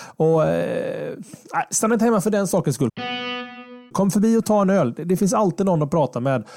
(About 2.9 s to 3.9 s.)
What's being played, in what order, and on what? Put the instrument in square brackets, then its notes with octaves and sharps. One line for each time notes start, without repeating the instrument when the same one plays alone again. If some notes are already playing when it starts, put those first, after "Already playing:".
[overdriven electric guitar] B3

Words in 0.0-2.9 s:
Och eh, äh, Stanna inte hemma för den sakens skull.